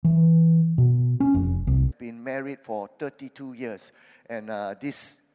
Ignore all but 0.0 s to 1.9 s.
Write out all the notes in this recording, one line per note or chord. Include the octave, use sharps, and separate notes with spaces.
E3
B2
C#4
F1
C2